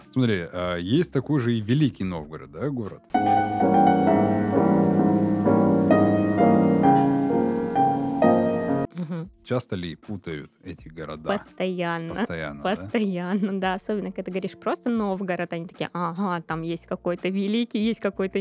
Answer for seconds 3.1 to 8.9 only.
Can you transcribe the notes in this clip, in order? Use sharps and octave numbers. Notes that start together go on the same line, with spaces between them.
G#2 F#5
G5
F#5
E3 G3 A#3 C#4 F#5
G5
F#5
G#2 E5
E3 G3 A#3 C#4
G#2
E3 G3 A#3 C#4
G#2 D#5
E3 G3 A#3 C#4 F5
C#3 G5
F3 A#3
C#3 G5
F3 A#3 D#5
C#3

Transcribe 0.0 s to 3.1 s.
Смотри, а есть такой же и Великий Новгород, да, город?